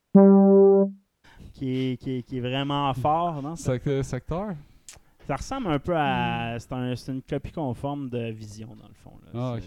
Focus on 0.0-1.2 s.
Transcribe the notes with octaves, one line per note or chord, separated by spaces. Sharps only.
G3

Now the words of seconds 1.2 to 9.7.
qui est, qui est, qui est vraiment fort. Non? Secteur? Ça ressemble un peu à. C'est un- c'est une copie conforme de Vision, dans le fond. là. Ah, ok.